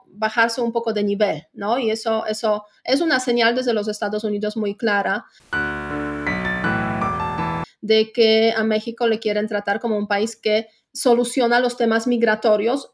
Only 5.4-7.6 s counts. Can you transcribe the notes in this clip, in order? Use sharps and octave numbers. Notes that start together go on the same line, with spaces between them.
D2 F#6
D3
B1 B6
A6
A2 E3 F#6
E1 D6
A5
E3 A5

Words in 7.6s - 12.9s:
de que a México le quieren tratar como un país que soluciona los temas migratorios